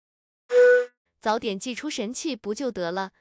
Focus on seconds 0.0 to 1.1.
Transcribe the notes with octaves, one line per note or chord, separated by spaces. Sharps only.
B4